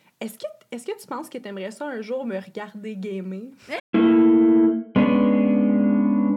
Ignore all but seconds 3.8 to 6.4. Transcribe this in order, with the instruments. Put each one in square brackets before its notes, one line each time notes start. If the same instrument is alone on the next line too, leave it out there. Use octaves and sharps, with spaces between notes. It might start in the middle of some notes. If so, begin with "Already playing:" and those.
[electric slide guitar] A3 A#3 E4
G#3 B3 C#4 D4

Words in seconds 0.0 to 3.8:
est-ce que, est-ce que tu penses que tu aimerais ça un jour me regarder gamer?